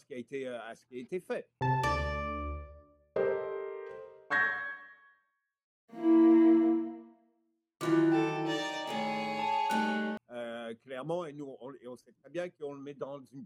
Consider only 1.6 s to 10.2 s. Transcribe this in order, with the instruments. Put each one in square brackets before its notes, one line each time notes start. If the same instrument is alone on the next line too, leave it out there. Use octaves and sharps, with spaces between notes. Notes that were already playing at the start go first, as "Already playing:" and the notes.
[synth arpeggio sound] C3 A5
[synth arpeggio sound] D2 [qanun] D5
[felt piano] G4 A4 A#4 C5 D#5
C#6 G6 G#6 A#6
[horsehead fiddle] A#3 E4
[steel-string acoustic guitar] D#3 E3 F#3 [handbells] E4 F4 D6
[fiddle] A4 [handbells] G5
[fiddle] D#4 D5
[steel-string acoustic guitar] A2 D#3 A4 [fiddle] G#4 C#5
[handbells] A5
[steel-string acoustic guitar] G3 A3 D#4 [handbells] F#6